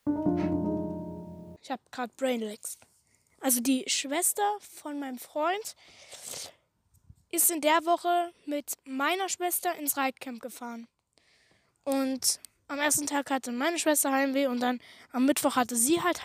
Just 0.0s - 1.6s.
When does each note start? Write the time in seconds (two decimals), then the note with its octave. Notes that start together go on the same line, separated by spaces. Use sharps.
0.07 D4
0.16 D#4
0.26 F2 D4 F4
0.39 F2 D#4
0.52 D4
0.61 G#3 D#4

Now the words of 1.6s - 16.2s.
Ich habe gerade Brainlegs. Also, die Schwester von meinem Freund ist in der Woche mit meiner Schwester ins Reitcamp gefahren. Und am ersten Tag hatte meine Schwester Heimweh und dann am Mittwoch hatte sie halt